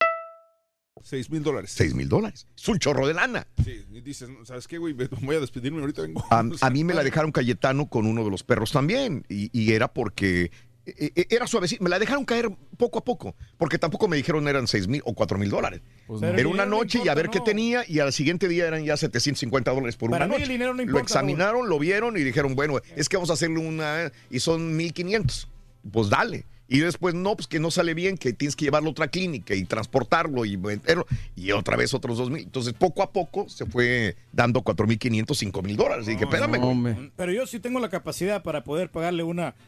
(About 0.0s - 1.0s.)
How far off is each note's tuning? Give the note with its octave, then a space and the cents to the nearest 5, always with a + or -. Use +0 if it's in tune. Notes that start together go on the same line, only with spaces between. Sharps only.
E5 +0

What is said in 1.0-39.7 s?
Seis mil dólares. Seis mil dólares. Es un chorro de lana. Sí, y dices, ¿sabes qué, güey? Voy a despedirme, ahorita vengo. A, a mí me la dejaron Cayetano con uno de los perros también. Y, y era porque eh, eh, era suavecito. Me la dejaron caer poco a poco. Porque tampoco me dijeron eran seis mil o cuatro mil dólares. Pues no. era una no noche y a importa, ver qué tenía. Y al siguiente día eran ya 750 dólares por Para una noche. el dinero no lo importa, examinaron, lo vieron y dijeron, bueno, es que vamos a hacerle una. Y son 1500. Pues dale. Y después, no, pues que no sale bien, que tienes que llevarlo a otra clínica y transportarlo y meterlo. Y otra vez otros 2000. Entonces, poco a poco se fue dando 4500, 5000 dólares. Y dije, espérame. Pero yo sí tengo la capacidad para poder pagarle una,